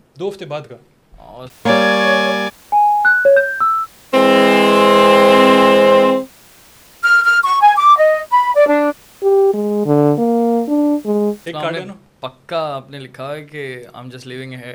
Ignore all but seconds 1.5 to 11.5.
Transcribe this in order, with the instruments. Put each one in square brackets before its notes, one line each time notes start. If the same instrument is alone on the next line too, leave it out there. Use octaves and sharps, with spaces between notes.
[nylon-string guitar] G3 A#3 [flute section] C#5 [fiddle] D5 G#5
[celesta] G#5
F#6
C#5
G6
E6
[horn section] E3 G#3 C4
[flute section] F6
F6
C#6
G#5
D6
D#5
B5
D5
D4
[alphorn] G4
G#3
D3
A#3
D4
G#3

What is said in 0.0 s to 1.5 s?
دو ہفتے بعد کا۔